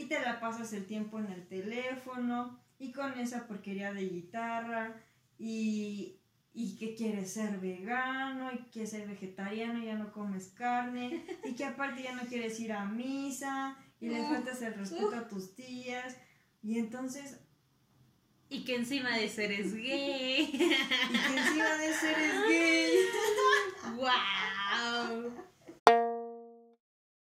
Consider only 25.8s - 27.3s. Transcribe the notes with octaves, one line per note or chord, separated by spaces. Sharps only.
A#3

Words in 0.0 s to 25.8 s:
te la pasas el tiempo en el teléfono y con esa porquería de guitarra y, y que quieres ser vegano y que ser vegetariano y ya no comes carne y que aparte ya no quieres ir a misa y le faltas el respeto a tus tías y entonces y que encima de ser es gay. y que encima de ser es gay. ¡Wow!